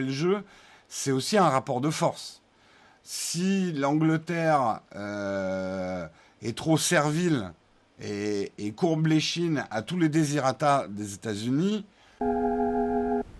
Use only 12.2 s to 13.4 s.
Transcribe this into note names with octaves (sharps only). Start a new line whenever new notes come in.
B3 G#4 F5 G5 G#5